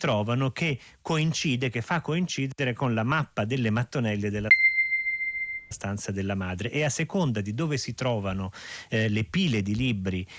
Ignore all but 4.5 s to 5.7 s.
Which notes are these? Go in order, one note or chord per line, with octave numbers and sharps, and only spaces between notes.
C7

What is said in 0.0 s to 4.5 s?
trovano che coincide, che fa coincidere con la mappa delle mattonelle della